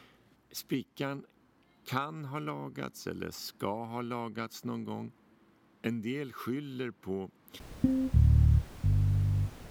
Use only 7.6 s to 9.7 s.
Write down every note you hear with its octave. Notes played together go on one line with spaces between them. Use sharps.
C4
D1
G1